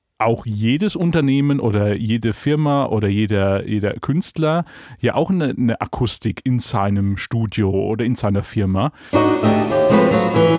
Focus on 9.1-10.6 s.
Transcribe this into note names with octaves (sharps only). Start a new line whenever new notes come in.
D4 D#4 F#4 D#5
D2 D4 G4 D#5 E5
D#2 G4
F3 G#3 C4 E4 F#4 B4
F#3 F4 F#4
E3 E4